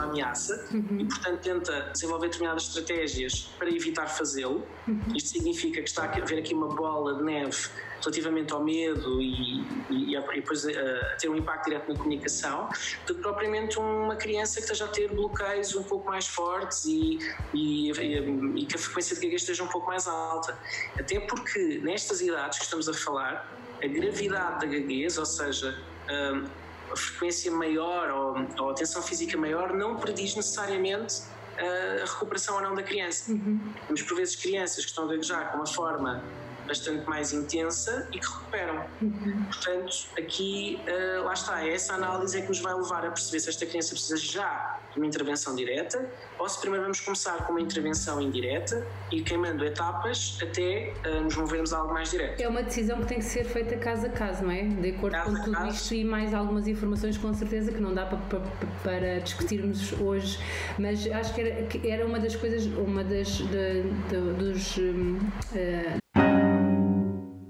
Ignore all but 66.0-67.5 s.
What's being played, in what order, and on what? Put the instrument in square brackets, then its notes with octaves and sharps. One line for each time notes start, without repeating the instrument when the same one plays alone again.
[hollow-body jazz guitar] G2 F#3 C#4 F#4 D#5 F#5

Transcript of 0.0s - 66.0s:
ameaça uhum. e, portanto, tenta desenvolver determinadas estratégias para evitar fazê-lo. Uhum. Isto significa que está a haver aqui uma bola de neve relativamente ao medo e, e, e depois a, a, ter um impacto direto na comunicação, do que propriamente uma criança que esteja a ter bloqueios um pouco mais fortes e, e, e que a frequência de gaguez esteja um pouco mais alta. Até porque nestas idades que estamos a falar, a gravidade da gaguez, ou seja, hum, a frequência maior ou, ou a tensão física maior, não prediz necessariamente a recuperação ou não da criança. Uhum. Temos por vezes crianças que estão a gaguejar com uma forma bastante mais intensa e que recuperam. Uhum. Portanto, aqui, uh, lá está, essa análise é que nos vai levar a perceber se esta criança precisa já de uma intervenção direta ou se primeiro vamos começar com uma intervenção indireta e queimando etapas até uh, nos movermos a algo mais direto. É uma decisão que tem que ser feita caso a caso, não é? De acordo caso com tudo caso. isto e mais algumas informações, com certeza, que não dá para, para, para discutirmos hoje, mas acho que era, que era uma das coisas, uma das de, de, dos, uh,